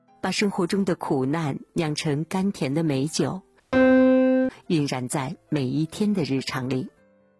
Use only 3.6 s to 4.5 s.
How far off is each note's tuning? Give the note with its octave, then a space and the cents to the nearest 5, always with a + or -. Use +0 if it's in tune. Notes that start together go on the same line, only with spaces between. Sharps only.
C4 -20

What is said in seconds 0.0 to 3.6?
把生活中的苦难酿成甘甜的美酒，